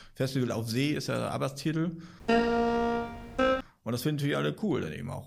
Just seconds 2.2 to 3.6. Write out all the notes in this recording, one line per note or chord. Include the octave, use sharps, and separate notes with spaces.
A#3
C4